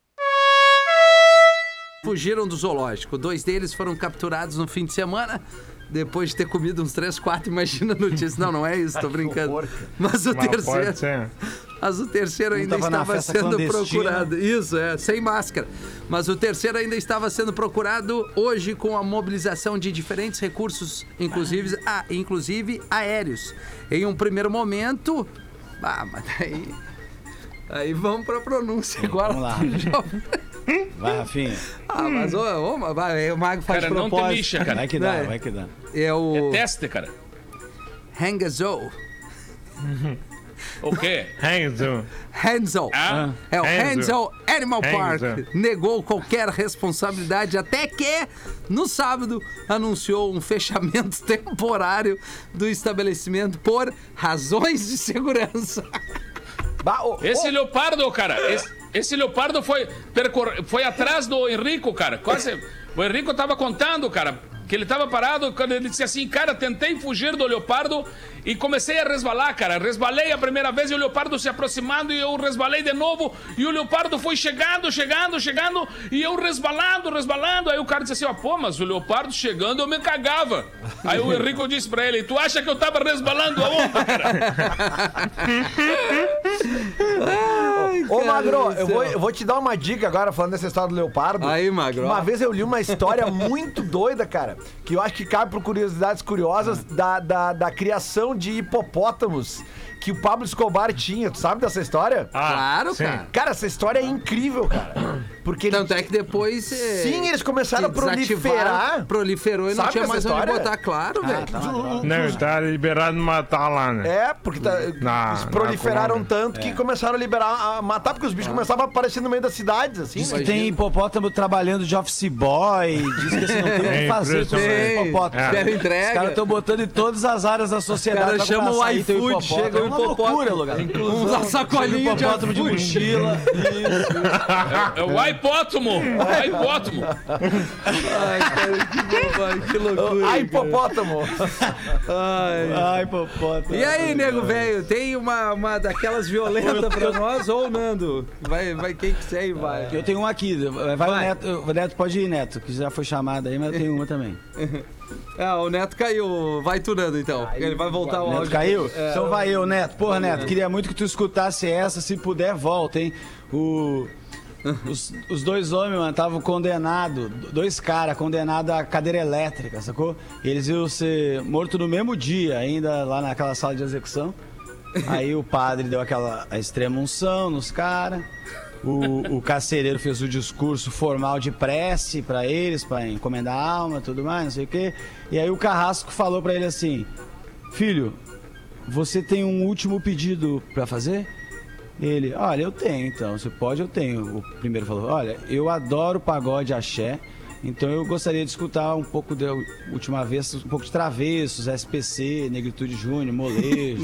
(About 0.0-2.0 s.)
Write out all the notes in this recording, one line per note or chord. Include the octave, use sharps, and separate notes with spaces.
C#5
E5